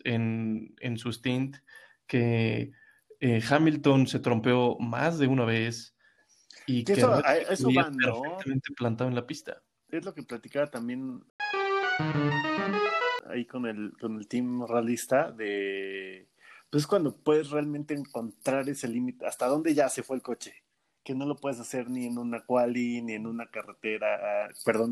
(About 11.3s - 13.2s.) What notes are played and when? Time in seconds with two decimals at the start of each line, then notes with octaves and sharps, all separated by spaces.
11.40 G#5
11.53 G4
11.83 F#5
11.99 D#3
12.14 D3
12.31 A#5
12.44 D#4
12.58 G3
12.73 G#4
12.86 E5
13.01 B4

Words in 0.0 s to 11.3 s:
en, en su stint, que eh, Hamilton se trompeó más de una vez y Que que eso- eso van, ¿no? perfectamente plantado en la pista. Es lo que platicaba también